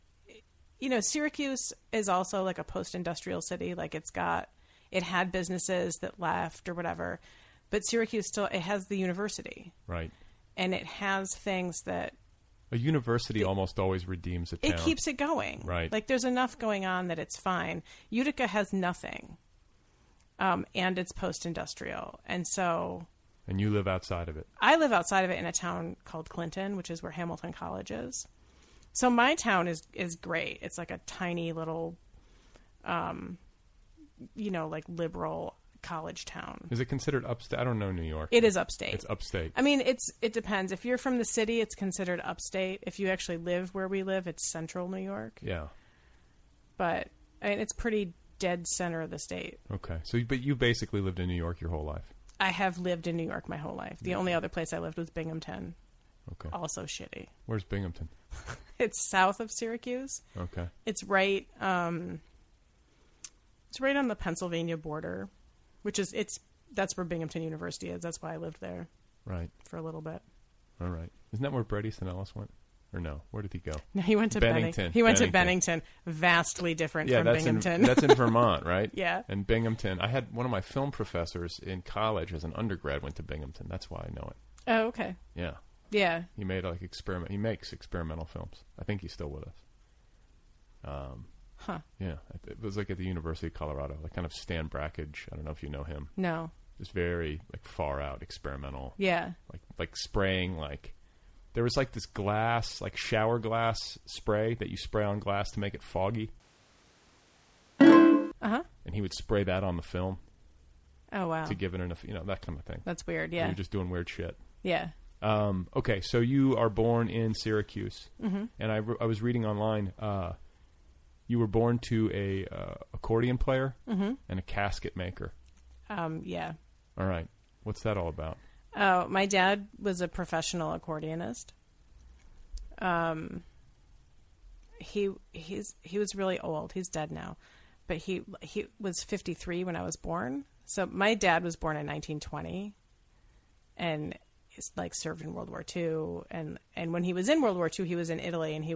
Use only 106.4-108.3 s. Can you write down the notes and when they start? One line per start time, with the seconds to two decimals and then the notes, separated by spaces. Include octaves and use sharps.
107.81 C#4
107.84 E4
107.86 D4
107.89 A3
107.92 C5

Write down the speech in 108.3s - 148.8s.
Uh-huh. And he would spray that on the film Oh wow. to give it enough, you know, that kind of thing. That's weird, Yeah. You're just doing weird shit. Yeah. Um, okay, so you are born in Syracuse, Mhm. and I, re- I was reading online. Uh, you were born to a uh, accordion player Mhm. and a casket maker. Um yeah. All right, what's that all about? Oh, my dad was a professional accordionist. Um, he he's he was really old. He's dead now, but he he was 53 when I was born. So my dad was born in 1920, and like served in World War II. And and when he was in World War II, he was in Italy, and he